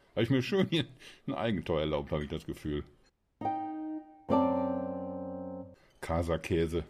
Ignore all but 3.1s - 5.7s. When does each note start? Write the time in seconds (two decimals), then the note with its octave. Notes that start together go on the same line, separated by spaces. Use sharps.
3.41 D#4 G5
4.29 F#2 C4 D5 A5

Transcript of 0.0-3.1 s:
Habe ich mir schön hier ein Eigentor erlaubt, habe ich das Gefühl.